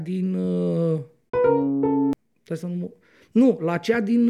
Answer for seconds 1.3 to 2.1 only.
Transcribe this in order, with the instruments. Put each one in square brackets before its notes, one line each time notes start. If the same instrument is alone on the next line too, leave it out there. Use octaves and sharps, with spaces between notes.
[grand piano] B4
[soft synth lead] C#3 [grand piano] A#4
[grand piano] A4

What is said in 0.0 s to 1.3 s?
din... uh,